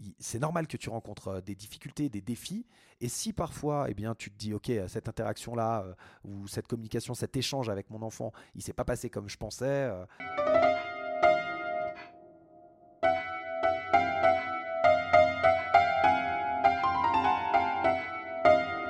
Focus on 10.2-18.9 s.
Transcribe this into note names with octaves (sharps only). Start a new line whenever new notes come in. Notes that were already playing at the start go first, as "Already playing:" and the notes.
Already playing: E5 F#5
D5
D#5
E5
D#5 F5
D#5 F5
E5 F#5
E5 F#5
F5 G5
E5 F#5
D#5 F5
D#5 F5
E5 F#5
F5 G5
F#5 G#5
F5 G5
C6
B5
A#5
A5
F#5 G#5
F5 G5
E5 F#5
D#5 F5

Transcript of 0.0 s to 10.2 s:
c'est normal que tu rencontres euh, des difficultés, des défis, et si parfois, eh bien, tu te dis, ok, cette interaction-là euh, ou cette communication, cet échange avec mon enfant, il s'est pas passé comme je pensais,